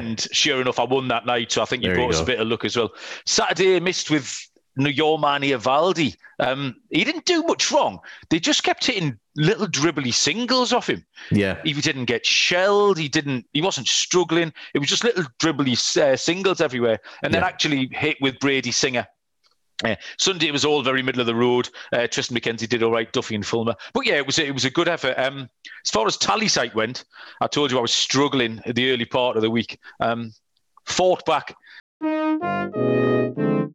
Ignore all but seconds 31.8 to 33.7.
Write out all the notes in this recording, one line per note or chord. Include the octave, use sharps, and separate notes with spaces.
D#4
G1 F4
A1 B2 G#4 D#5
D3 E3 F3 G#3 A3 C4